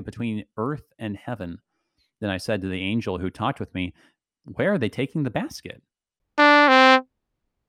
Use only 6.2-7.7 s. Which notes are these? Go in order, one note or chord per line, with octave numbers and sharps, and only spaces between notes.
D4
C4